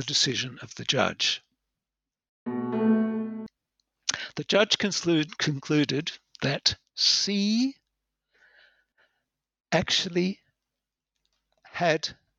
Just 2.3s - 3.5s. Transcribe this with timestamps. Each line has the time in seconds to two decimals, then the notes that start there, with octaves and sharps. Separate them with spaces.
2.46 B2
2.72 A3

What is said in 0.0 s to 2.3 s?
decision of the judge?